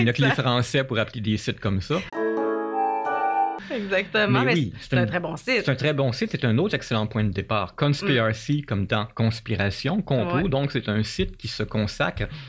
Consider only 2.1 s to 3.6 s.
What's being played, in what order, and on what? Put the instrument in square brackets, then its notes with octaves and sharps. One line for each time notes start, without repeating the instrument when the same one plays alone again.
[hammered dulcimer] A3 E4 A#5
C#4 G#4
[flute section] G5 A5
[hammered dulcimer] A#4 D5 F#5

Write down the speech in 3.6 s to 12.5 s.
Exactement, mais, oui, c'est un, très bon site. C'est un très bon site, c'est un autre excellent point de départ. Conspiracy, comme dans conspiration, complot, donc c'est un site qui se consacre